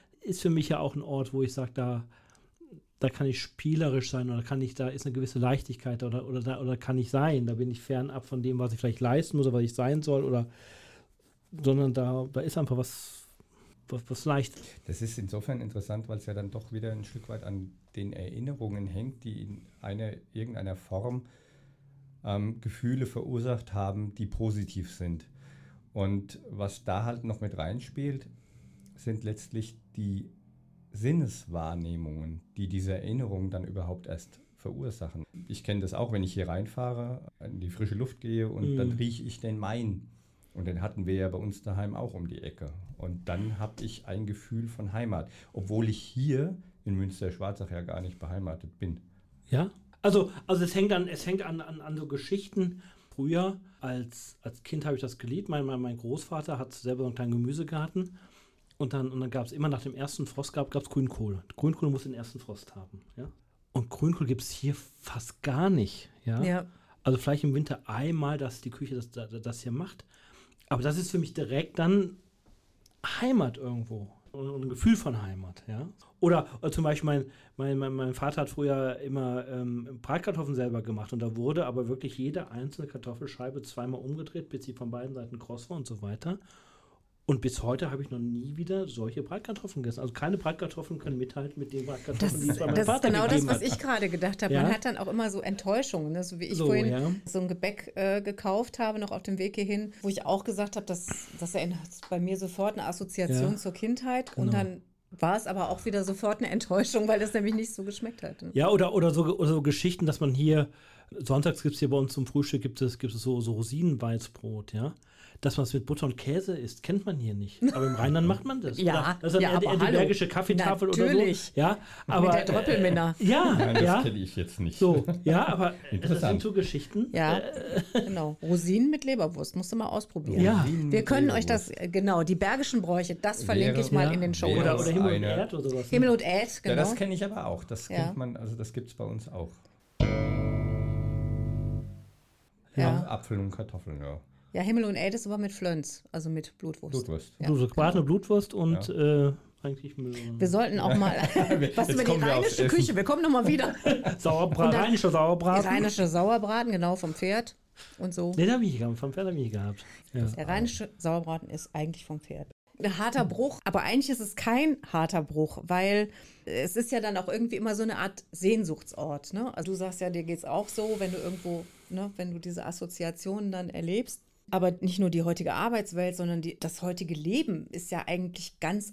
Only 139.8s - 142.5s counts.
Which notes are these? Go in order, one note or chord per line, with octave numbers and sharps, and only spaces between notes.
G1 A2